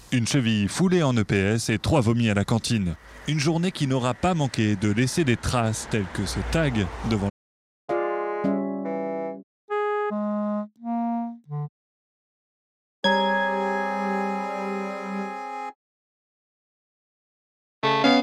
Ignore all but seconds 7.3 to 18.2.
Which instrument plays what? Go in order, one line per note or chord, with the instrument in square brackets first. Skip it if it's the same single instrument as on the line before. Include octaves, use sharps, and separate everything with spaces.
[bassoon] G#3 [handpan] F4 D5 F5
[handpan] G3 C#4 E5
[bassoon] E3
[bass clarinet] G#4
G#3
A#3
D3
[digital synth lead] G3 [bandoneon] C4 G#4 G#5 [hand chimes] C#5 A#5 [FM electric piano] G#6
[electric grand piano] C#3 [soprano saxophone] A3
[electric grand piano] B3 C#4 [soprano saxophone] F5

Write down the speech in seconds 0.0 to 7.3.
Une cheville foulée en EPS et trois vomis à la cantine. Une journée qui n'aura pas manqué de laisser des traces telles que ce tag devant